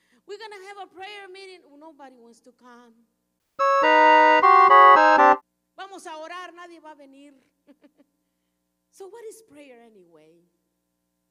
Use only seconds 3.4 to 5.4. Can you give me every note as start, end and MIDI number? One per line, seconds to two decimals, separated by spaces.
3.59 3.82 73
3.59 3.82 88
3.83 4.39 63
3.83 4.39 71
3.83 4.39 82
4.43 4.67 66
4.43 4.67 67
4.43 4.67 84
4.70 4.95 66
4.70 4.95 68
4.70 4.95 73
4.70 4.95 83
4.96 5.16 63
4.96 5.16 72
4.96 5.16 80
4.96 5.16 88
5.18 5.32 60
5.18 5.32 62
5.18 5.32 67
5.18 5.32 81